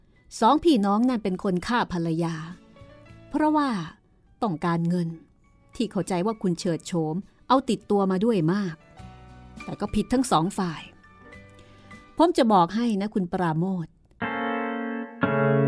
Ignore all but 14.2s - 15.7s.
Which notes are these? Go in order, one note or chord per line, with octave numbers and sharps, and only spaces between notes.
A#3 C#4 A4 C5
C#3 A3 C#4